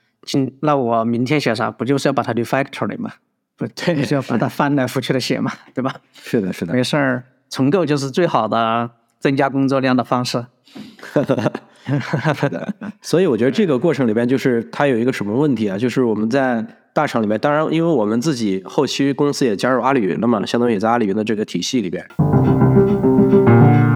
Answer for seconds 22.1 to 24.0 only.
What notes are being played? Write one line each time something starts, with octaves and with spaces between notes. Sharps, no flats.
G1
C2
C2
C2
G3
G3
C3
G3
G3
A#2
D3